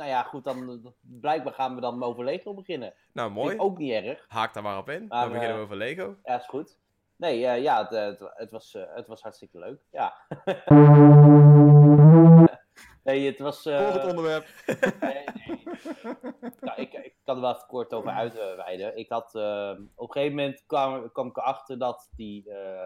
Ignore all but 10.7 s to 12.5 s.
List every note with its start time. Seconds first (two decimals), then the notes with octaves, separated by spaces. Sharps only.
10.71 D3
11.98 D3
12.04 D#3
12.12 E3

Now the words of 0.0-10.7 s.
Nou ja, goed, dan blijkbaar gaan we dan over Lego beginnen. Nou, mooi. ook niet erg. Haak daar maar op in. Maar, Dan beginnen we eh, over Lego. Ja, is goed. Nee, eh, ja, het, eh, het, het was, eh, het was hartstikke leuk. Ja.